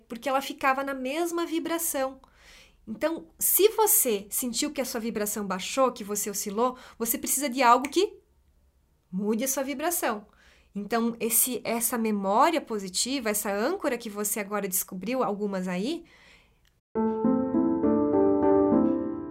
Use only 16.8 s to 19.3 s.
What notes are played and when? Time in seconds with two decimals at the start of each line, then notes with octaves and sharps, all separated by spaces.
16.95 A3
17.24 C4
17.54 C4 E4
17.83 A3 D4
18.13 D4 G4
18.42 D4 G4
18.72 C4 E4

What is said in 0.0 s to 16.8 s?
Porque ela ficava na mesma vibração. Então, se você sentiu que a sua vibração baixou, que você oscilou, você precisa de algo que mude a sua vibração. Então, esse, essa memória positiva, essa âncora que você agora descobriu, algumas aí,